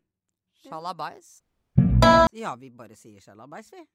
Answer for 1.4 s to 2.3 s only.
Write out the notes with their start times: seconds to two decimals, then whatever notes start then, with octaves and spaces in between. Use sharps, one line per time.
1.78 C3 F#3 A#3
1.90 A#1
2.02 A#3 E4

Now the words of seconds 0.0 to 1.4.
sjalabais.